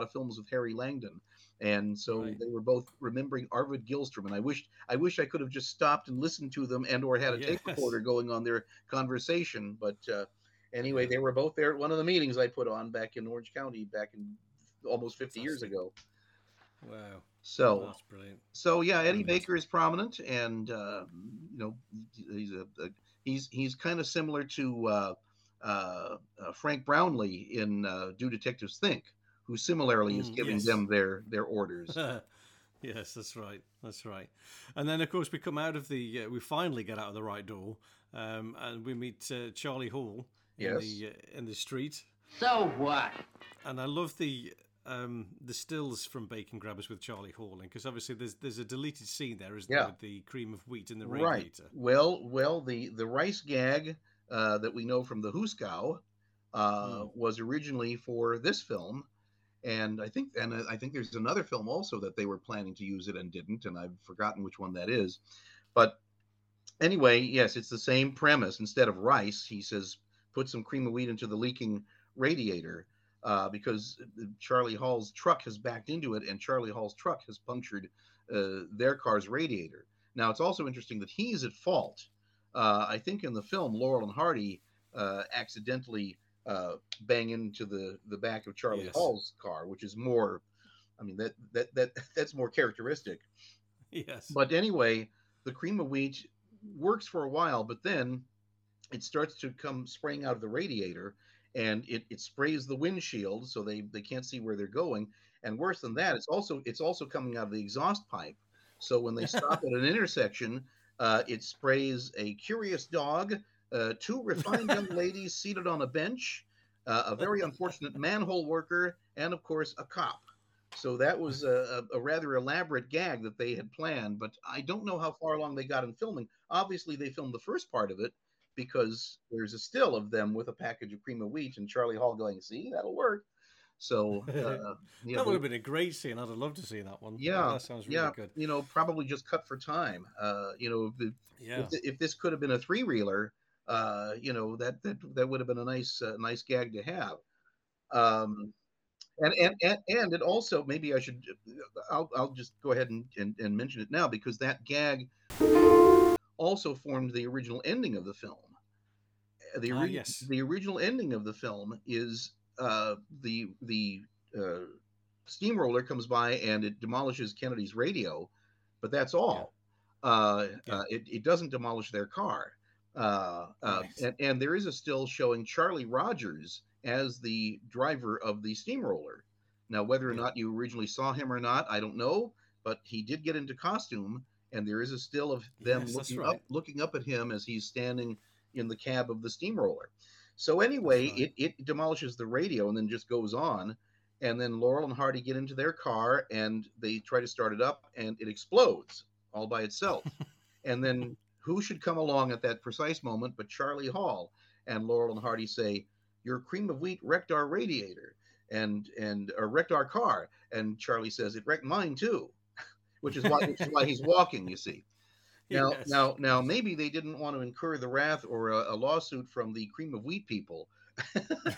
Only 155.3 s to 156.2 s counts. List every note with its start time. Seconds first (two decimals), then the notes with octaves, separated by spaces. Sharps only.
155.40 D#4 A4
155.55 F4
155.63 A4
155.71 F4
155.85 F#4